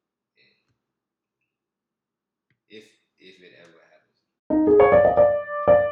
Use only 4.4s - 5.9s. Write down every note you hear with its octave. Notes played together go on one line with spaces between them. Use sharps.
D#4
G#4
C#5
D5
D#5
D5
D5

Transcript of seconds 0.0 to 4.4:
And if if it ever happens,